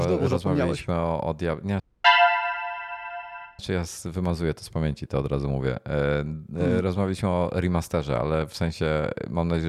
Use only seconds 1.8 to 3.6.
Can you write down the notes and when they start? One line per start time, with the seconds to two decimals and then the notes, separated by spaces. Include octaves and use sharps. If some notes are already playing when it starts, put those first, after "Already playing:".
2.04 F5 A5 B5 G6 E7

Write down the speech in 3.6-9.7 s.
czy ja wymazuję to z pamięci, to od razu mówię. E, hmm. Rozmawialiśmy o remasterze, ale w sensie mam nadzieję,